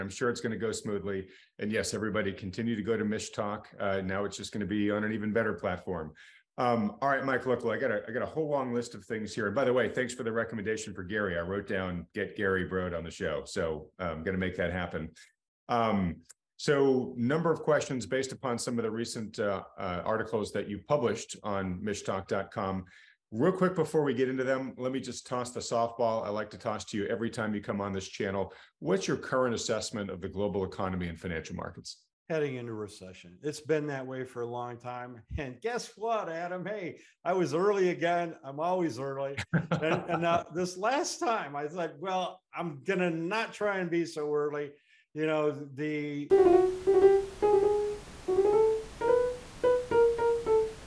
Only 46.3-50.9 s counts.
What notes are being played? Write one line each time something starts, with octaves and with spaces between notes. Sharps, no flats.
G4
F#4
F4
F#4
G4
F#4
G4
G#4
G4
G#4
F#4
G4
G#4
A4
A#4
B4
B4
A#4
A#4
A4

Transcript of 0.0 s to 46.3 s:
I'm sure it's going to go smoothly. And yes, everybody continue to go to Mish Talk. Uh, now it's just going to be on an even better platform. Um, all right, Mike. Look, I got a, I got a whole long list of things here. And by the way, thanks for the recommendation for Gary. I wrote down get Gary Brode on the show, so I'm going to make that happen. Um, so, number of questions based upon some of the recent uh, uh, articles that you published on mishtalk.com. Real quick before we get into them, let me just toss the softball I like to toss to you every time you come on this channel. What's your current assessment of the global economy and financial markets? Heading into recession. It's been that way for a long time. And guess what, Adam? Hey, I was early again. I'm always early. and, and now this last time I thought, well, I'm going to not try and be so early you know, the